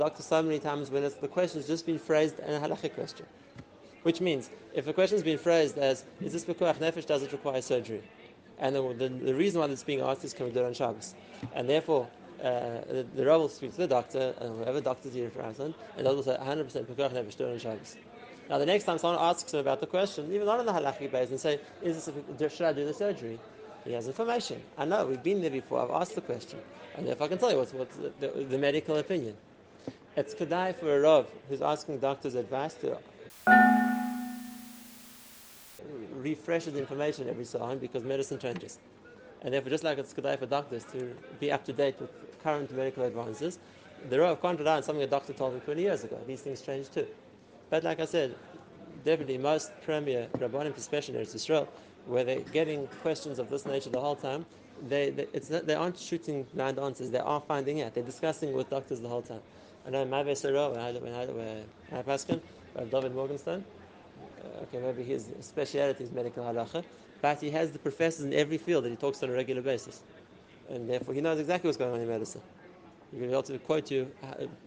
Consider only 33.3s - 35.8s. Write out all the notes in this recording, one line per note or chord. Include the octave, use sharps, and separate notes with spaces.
A3 B3